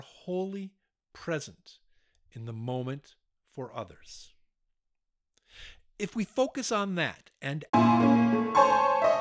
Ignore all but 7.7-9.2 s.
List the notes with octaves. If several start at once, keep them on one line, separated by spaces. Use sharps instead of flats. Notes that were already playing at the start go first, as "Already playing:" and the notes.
A#2 E4 G#5 C6
A#3 C#4
A3
C5 C#5 G#5 A5 C6 C#6
D#5 E5